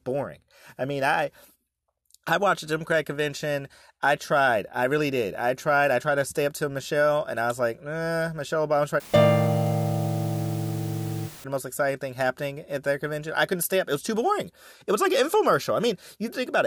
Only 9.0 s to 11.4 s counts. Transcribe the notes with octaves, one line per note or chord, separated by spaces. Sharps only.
A2 D#3 D5 F5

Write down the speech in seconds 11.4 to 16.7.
the most exciting thing happening at their convention. I couldn't stay up. It was too boring. It was like an infomercial. I mean, you think about